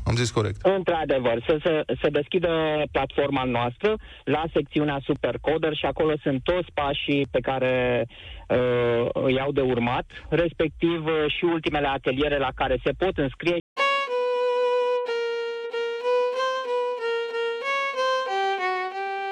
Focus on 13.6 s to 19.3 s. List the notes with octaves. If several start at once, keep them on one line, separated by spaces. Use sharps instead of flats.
C#5
B4
A#4
A#4
B4
C5
B4
A#4
A#4
C#5
C5
G4
F#4
G4